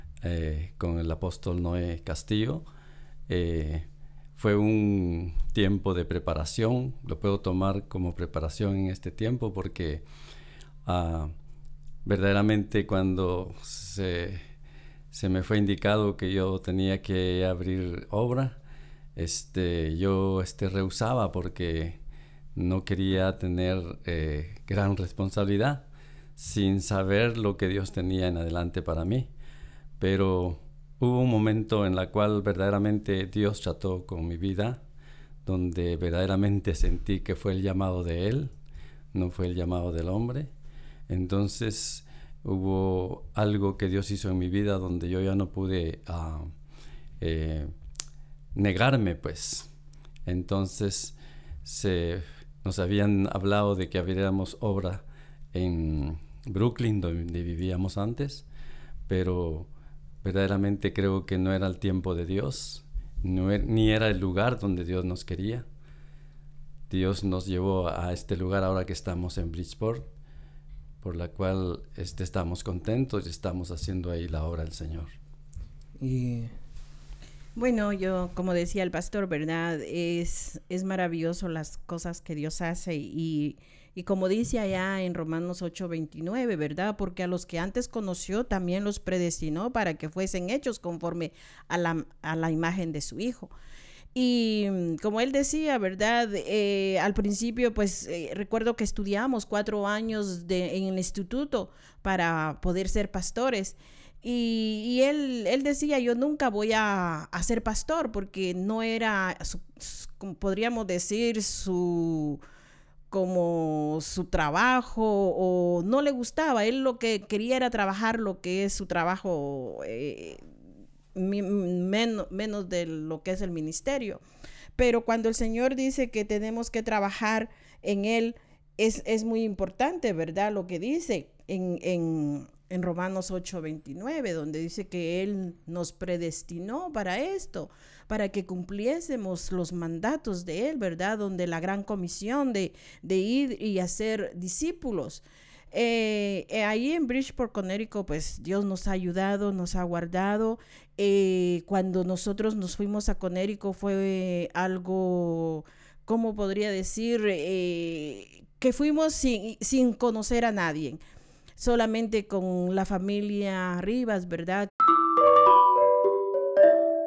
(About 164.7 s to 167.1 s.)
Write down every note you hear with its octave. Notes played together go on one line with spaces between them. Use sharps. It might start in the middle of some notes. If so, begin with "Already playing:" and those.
E6
E4 D6
B4 D5 D6
C#6
D6
F#4 B5
B4 D5
G4
C#5
D5
E4 E5